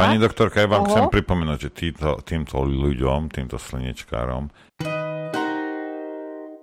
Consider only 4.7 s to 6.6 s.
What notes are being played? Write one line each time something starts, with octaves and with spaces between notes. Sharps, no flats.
D#3 B4 D#5
D#4 F#4 G4 A#4 C5 A#5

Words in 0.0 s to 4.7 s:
Pani doktorka, ja vám toho, chcem pripomenúť, že týto, týmto ľuďom, týmto slnečkárom